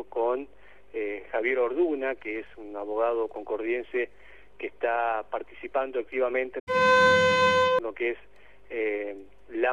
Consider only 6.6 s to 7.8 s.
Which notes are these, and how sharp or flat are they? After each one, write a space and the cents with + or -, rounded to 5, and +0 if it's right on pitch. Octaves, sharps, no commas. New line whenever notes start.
C5 -40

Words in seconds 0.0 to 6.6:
con eh, Javier Orduna, que es un abogado concordiense que está participando activamente